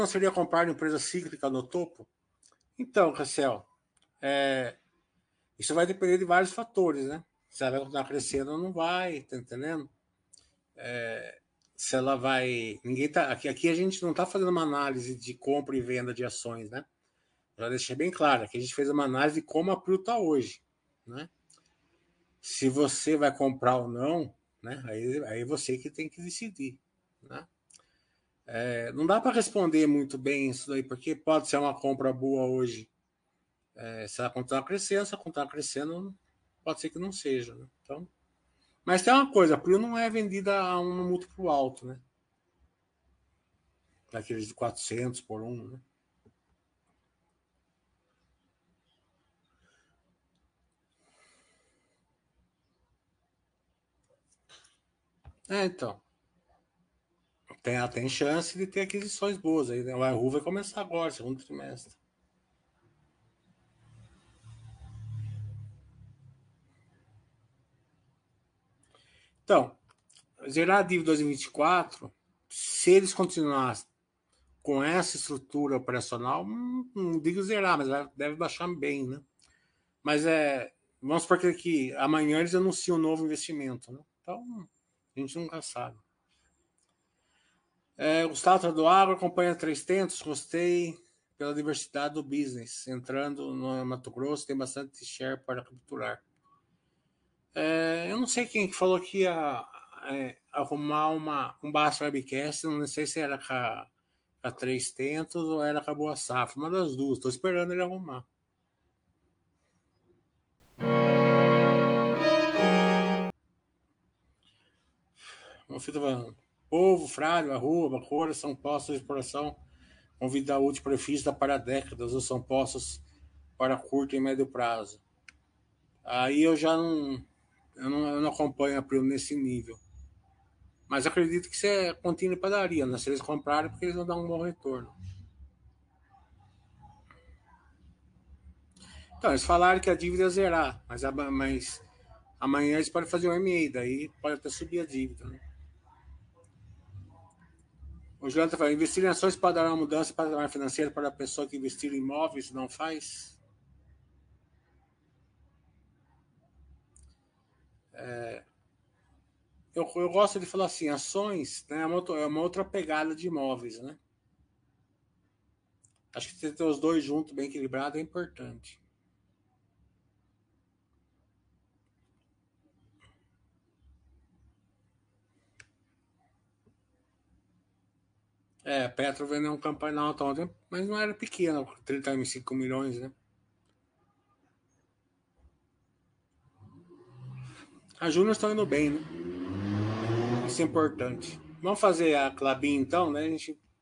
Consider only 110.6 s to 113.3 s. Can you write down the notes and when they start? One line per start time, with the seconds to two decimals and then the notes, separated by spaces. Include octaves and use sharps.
110.81 C#3 F3 G3 A#3 C#4
112.16 D#4 E4 D#5
112.55 F#3 G4 G#4 A#4 D#5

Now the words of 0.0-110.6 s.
não seria comprar empresa cíclica no topo? Então, Cassiel, é, Isso vai depender de vários fatores, né? Se ela vai continuar crescendo ou não vai, tá entendendo? É, se ela vai. Ninguém tá. Aqui, aqui a gente não está fazendo uma análise de compra e venda de ações, né? Já deixei bem claro, aqui a gente fez uma análise de como a Pru está hoje, né? Se você vai comprar ou não, né? Aí, aí você que tem que decidir, né? É, não dá para responder muito bem isso daí, porque pode ser uma compra boa hoje. É, se ela continuar crescendo, se ela continuar crescendo, pode ser que não seja. Né? Então, mas tem uma coisa, a Prio não é vendida a um múltiplo alto, né? Daqueles de 400 por um, né? É, então. Tem, tem chance de ter aquisições boas aí. Né? O vai começar agora, segundo trimestre. Então, zerar a dívida 2024, se eles continuarem com essa estrutura operacional, não, não digo zerar, mas deve baixar bem, né? Mas é. Vamos supor que amanhã eles anunciam um novo investimento, né? Então, a gente nunca sabe. É, Gustavo Agro acompanha três tentos, gostei pela diversidade do business. Entrando no Mato Grosso, tem bastante share para capturar. É, eu não sei quem falou que ia é, arrumar uma, um baixo webcast, não sei se era com a, com a Três Tentos ou era com a Boa Safra, uma das duas. Estou esperando ele arrumar.